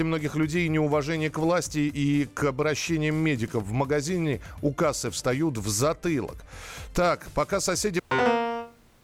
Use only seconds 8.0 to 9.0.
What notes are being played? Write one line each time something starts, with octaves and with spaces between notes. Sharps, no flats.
C3
B3
A#3